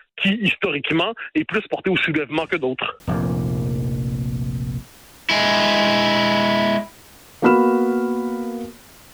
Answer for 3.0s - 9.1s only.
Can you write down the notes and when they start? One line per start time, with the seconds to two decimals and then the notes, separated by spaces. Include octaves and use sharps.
3.07 F1 A#1 F2 A#3
5.30 G#3 E4
7.42 A#3 B3 F#4 B5 F6 E7